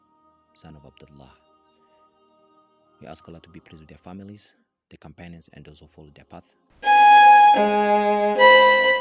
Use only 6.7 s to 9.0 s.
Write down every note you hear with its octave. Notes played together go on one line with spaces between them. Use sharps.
G#5
G#3
C5 B5